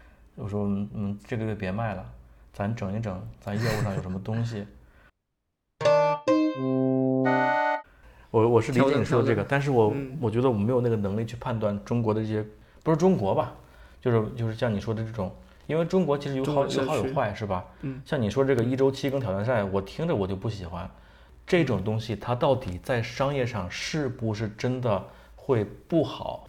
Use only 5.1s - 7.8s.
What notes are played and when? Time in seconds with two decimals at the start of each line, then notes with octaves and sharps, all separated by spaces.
5.81 D#3 D4
6.28 D#4 C5
6.57 C3
7.25 D4 D#5 F#5